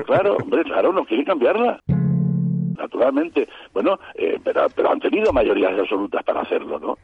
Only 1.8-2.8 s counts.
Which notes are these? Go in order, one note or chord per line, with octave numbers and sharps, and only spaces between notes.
C#3 F3 G#3 A3